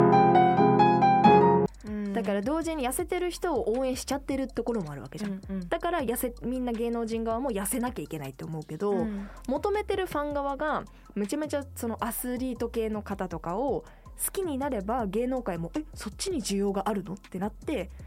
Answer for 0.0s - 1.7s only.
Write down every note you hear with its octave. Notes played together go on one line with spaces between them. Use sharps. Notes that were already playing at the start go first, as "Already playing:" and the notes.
Already playing: C#2 C3 F3 G#3
G5
F#5
C#2 C3 F3 G#3 G5
G#5
G5
F#2 C#3 F3 G#3 G#5
A#5